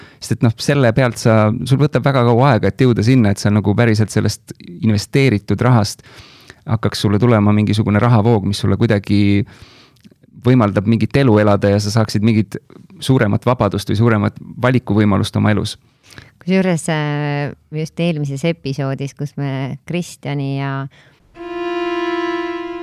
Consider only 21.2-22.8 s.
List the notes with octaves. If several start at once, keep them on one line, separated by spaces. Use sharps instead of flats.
E4 F4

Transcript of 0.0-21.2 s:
sest et noh, selle pealt sa, sul võtab väga kaua aega, et jõuda sinna, et sa nagu päriselt sellest investeeritud rahast hakkaks sulle tulema mingisugune rahavoog, mis sulle kuidagi võimaldab mingit elu elada ja sa saaksid mingit suuremat vabadust või suuremat valikuvõimalust oma elus kusjuures äh, just eelmises episoodis, kus me Kristjani ja